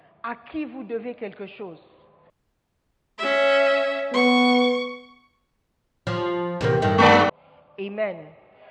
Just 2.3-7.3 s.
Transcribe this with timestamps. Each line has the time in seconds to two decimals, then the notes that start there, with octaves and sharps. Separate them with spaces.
3.18 C#4 E5
4.14 B3 C#6
6.07 F3
6.61 E2 C3 A#3
6.82 G2 D#3 A3
6.98 G#3 A#3 D5